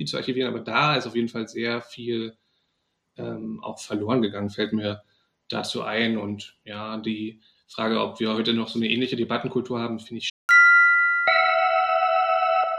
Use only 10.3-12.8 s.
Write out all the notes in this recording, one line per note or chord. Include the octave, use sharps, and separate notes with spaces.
F6 B6
E5 F#5 E6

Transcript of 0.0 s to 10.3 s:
zu archivieren, aber da ist auf jeden Fall sehr viel ähm, auch verloren gegangen, fällt mir dazu ein. Und ja, die Frage, ob wir heute noch so eine ähnliche Debattenkultur haben, finde ich